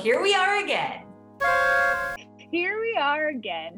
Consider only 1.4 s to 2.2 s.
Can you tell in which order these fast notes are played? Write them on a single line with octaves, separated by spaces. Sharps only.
C#5 F5 C5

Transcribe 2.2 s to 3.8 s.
Here we are again.